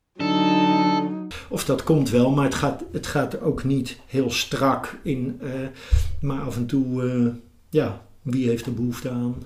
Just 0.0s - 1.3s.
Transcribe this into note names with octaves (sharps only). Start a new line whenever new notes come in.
D3 F#3 D#4 A4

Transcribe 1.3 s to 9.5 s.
of dat komt wel, maar het gaat, het gaat ook niet heel strak in. eh, maar af en toe, eh, ja, wie heeft er behoefte aan?